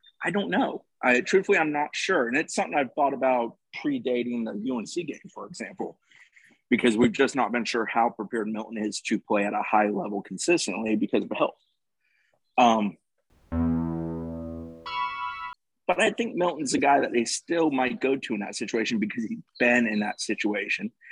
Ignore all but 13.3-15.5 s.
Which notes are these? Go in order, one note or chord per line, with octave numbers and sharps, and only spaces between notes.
E2
B5 C#6 E6 F6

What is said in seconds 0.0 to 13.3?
I don't know. I truthfully, I'm not sure, and it's something I've thought about predating the UNC game, for example, because we've just not been sure how prepared Milton is to play at a high level consistently because of health. Um,